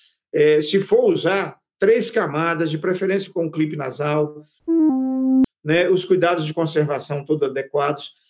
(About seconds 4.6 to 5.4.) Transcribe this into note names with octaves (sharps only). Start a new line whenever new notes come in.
E4
D#4
C4